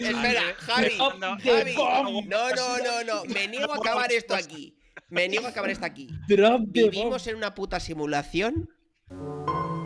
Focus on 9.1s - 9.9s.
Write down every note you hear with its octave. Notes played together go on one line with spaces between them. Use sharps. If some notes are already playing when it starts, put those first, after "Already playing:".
Already playing: F#2
D3
E3 C6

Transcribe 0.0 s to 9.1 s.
Espera, Javi. No, Javi. no, No, no, no. Me niego a acabar esto aquí. Me niego a acabar esto aquí. Vivimos en una puta simulación.